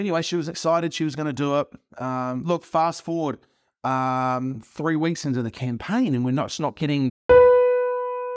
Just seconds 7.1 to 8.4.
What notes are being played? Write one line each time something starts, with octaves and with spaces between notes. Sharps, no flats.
B4